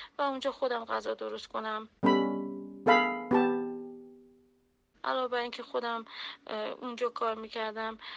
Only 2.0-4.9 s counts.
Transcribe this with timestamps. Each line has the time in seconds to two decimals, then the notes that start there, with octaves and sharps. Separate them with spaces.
2.03 G3 B3 C#4 A4 B5
2.86 B3 G#4 A4 F5 B5
3.31 B3 G4 A5